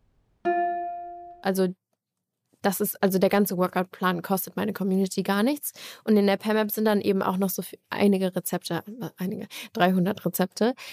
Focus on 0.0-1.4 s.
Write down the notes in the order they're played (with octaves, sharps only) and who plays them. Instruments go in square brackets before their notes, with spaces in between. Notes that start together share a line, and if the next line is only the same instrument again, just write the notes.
[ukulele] F4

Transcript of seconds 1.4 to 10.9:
Also das ist, also der ganze Workout-Plan kostet meine Community gar nichts. Und in der PAM-App sind dann eben auch noch so einige Rezepte, einige, 300 Rezepte,